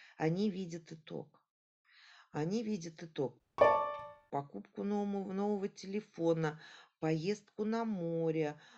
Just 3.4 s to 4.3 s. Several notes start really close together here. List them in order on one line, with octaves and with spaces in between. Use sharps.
C#6 D5 A5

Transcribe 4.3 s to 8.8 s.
Покупку нового, нового телефона, поездку на море,